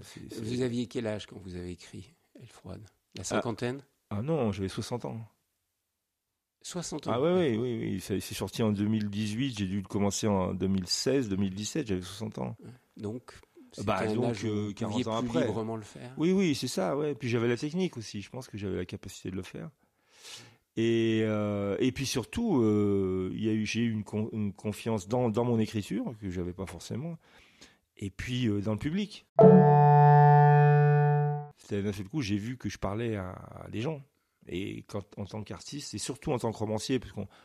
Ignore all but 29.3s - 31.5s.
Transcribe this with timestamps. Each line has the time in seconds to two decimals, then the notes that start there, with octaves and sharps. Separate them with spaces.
29.39 D3 F#3 A4 E5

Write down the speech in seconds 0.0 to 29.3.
C'est- c'est- Vous aviez quel âge quand vous avez écrit Elfroide? La cinquantaine? Ah non, j'avais 60 ans. 60 ans Ah ouais, ouais, oui, oui, ça- c'est sorti en 2018. J'ai dû le commencer en 2016, 2017. J'avais 60 ans. Donc, Bah, donc, âge euh, vous 40 pouviez ans après. librement le faire. Oui, oui, c'est ça, ouais. Puis j'avais la technique aussi. Je pense que j'avais la capacité de le faire. Et euh, et puis surtout, euh, il y a eu, j'ai eu une, con- une confiance dans dans mon écriture que j'avais pas forcément. Et puis euh, dans le public.